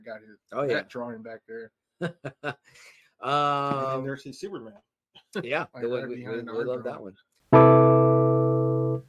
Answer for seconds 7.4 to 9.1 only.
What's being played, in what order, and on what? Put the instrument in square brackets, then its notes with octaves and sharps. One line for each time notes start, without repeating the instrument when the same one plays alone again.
[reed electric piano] C3 E4 A4 B4 E5 D6